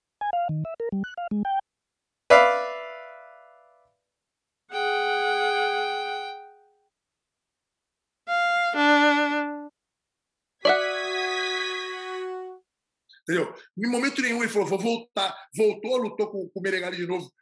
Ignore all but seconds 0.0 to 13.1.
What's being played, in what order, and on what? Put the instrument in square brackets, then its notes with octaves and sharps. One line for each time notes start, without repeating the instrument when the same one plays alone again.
[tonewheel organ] G#5
F5
D#3
E5
A#4
G3
F#6
F5
G#3
G5
[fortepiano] B4 D5 E5 F5
[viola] G#4 F#5 [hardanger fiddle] G5
[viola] F5
D4
[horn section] F#4 [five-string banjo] D5 E5 F#5 [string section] D#6 G#6 B6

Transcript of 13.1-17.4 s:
Entendeu? Em momento nenhum ele falou, vou voltar. Voltou, lutou com, com o Menegali de novo.